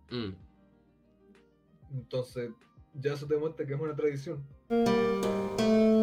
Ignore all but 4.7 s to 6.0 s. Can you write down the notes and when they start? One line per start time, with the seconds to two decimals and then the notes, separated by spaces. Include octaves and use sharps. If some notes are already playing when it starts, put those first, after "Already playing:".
Already playing: A#3
4.86 G3
5.23 G#2
5.58 A3